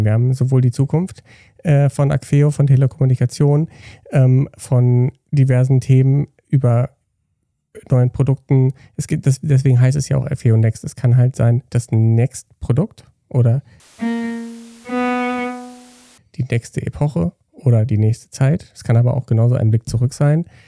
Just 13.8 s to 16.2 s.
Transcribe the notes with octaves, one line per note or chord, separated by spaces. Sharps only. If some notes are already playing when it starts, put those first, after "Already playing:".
A#3
B3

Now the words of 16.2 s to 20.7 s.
die nächste Epoche oder die nächste Zeit. Es kann aber auch genauso ein Blick zurück sein